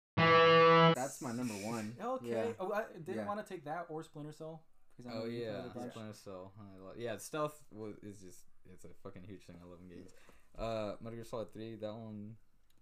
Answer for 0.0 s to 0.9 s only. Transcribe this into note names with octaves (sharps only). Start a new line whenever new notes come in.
E3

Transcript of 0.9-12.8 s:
That's my number one. Okay. Yeah. Oh, I didn't Yeah. want to take that or Splinter Cell. because I'm Oh a big fan yeah, of. Splinter Cell. I love, yeah, stealth was, is just it's a fucking huge thing. I love in games. Uh, Metal Gear Solid Three, that one,